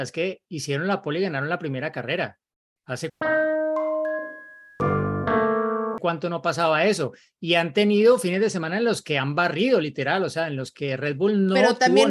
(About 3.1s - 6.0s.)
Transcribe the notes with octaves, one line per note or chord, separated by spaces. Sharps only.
D#4
C6
G#6
G1 F4 B4 D6
A3 A#3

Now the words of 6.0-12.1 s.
cuánto no pasaba eso? Y han tenido fines de semana en los que han barrido, literal, o sea, en los que Red Bull no pero también